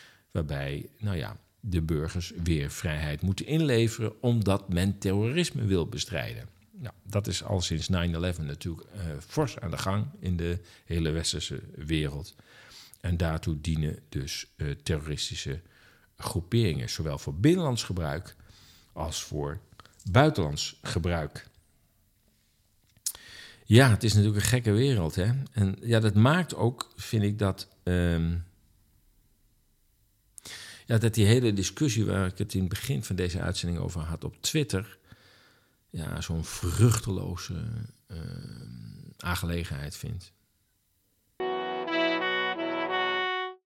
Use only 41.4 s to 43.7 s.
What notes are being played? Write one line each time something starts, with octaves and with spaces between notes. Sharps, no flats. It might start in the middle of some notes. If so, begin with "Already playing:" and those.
Already playing: F#2 E3 B3 F#4
B2 F#3 B3 E4
F#4
E2 B2 F#3 E4
F#4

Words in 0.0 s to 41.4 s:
waarbij, nou ja, de burgers weer vrijheid moeten inleveren omdat men terrorisme wil bestrijden. Nou, dat is al sinds 9-11 natuurlijk uh, fors aan de gang in de hele westerse wereld. En daartoe dienen dus uh, terroristische groeperingen, zowel voor binnenlands gebruik als voor buitenlands gebruik. Ja, het is natuurlijk een gekke wereld. Hè? En ja, dat maakt ook, vind ik, dat. Um, ja, dat die hele discussie waar ik het in het begin van deze uitzending over had op Twitter ja, zo'n vruchteloze uh, aangelegenheid vindt.